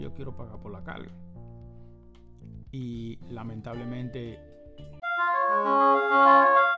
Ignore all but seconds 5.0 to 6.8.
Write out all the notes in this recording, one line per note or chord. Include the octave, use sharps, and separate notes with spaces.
F5
F4
C#5
G#3
C#4
G#4
F5
C#4
F4
C#5
F5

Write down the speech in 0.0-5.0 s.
yo quiero pagar por la carga. Y lamentablemente